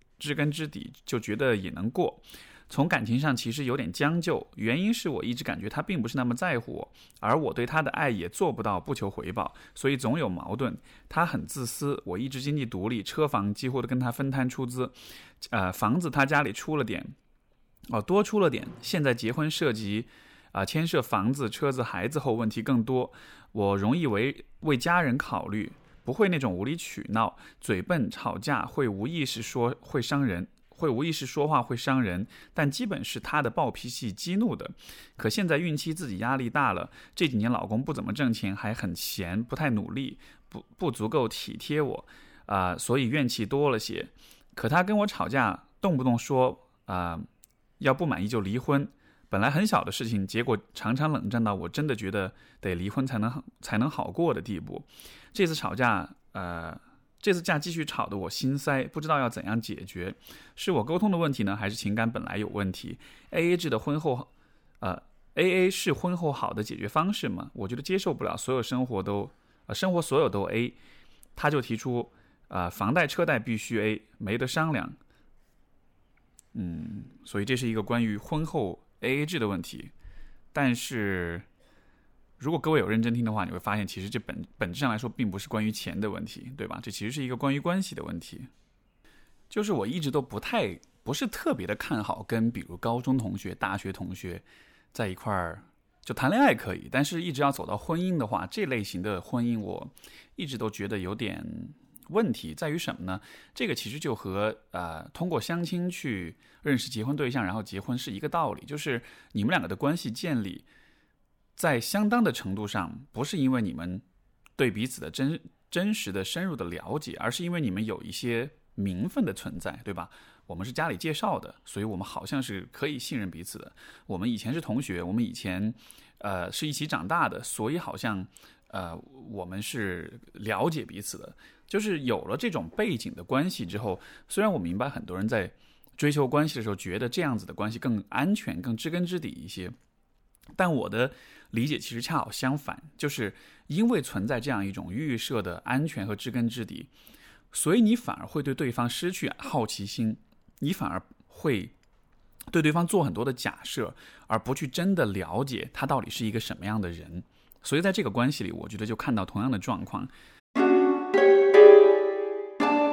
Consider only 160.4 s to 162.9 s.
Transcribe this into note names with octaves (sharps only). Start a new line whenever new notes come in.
C#4 D4 E4 F#4
G4 C#5
E4 G4 G#4 D5
D4 D5 A5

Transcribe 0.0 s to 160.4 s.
知根知底，就觉得也能过。从感情上其实有点将就，原因是我一直感觉他并不是那么在乎我，而我对他的爱也做不到不求回报，所以总有矛盾。他很自私，我一直经济独立，车房几乎都跟他分摊出资，呃，房子他家里出了点，哦，多出了点。现在结婚涉及，啊，牵涉房子、车子、孩子后问题更多，我容易为为家人考虑，不会那种无理取闹、嘴笨、吵架，会无意识说会伤人。会无意识说话会伤人，但基本是他的暴脾气激怒的。可现在孕期自己压力大了，这几年老公不怎么挣钱，还很闲，不太努力，不不足够体贴我，啊，所以怨气多了些。可他跟我吵架，动不动说啊，要不满意就离婚。本来很小的事情，结果常常冷战到我真的觉得得离婚才能才能好过的地步。这次吵架，呃。这次架继续吵得我心塞，不知道要怎样解决，是我沟通的问题呢，还是情感本来有问题？A A 制的婚后，呃 A A 是婚后好的解决方式吗？我觉得接受不了，所有生活都，呃，生活所有都 A，他就提出，啊，房贷车贷必须 A，没得商量。嗯，所以这是一个关于婚后 A A 制的问题。但是，如果各位有认真听的话，你会发现，其实这本本质上来说，并不是关于钱的问题，对吧？这其实是一个关于关系的问题。就是我一直都不太，不是特别的看好跟比如高中同学、大学同学。在一块儿就谈恋爱可以，但是一直要走到婚姻的话，这类型的婚姻我一直都觉得有点问题，在于什么呢？这个其实就和呃通过相亲去认识结婚对象，然后结婚是一个道理，就是你们两个的关系建立在相当的程度上，不是因为你们对彼此的真真实的深入的了解，而是因为你们有一些名分的存在，对吧？我们是家里介绍的，所以我们好像是可以信任彼此的。我们以前是同学，我们以前呃是一起长大的，所以好像呃我们是了解彼此的。就是有了这种背景的关系之后，虽然我明白很多人在追求关系的时候觉得这样子的关系更安全、更知根知底一些，但我的理解其实恰好相反，就是因为存在这样一种预设的安全和知根知底，所以你反而会对对方失去好奇心。你反而会对对方做很多的假设，而不去真的了解他到底是一个什么样的人。所以在这个关系里，我觉得就看到同样的状况，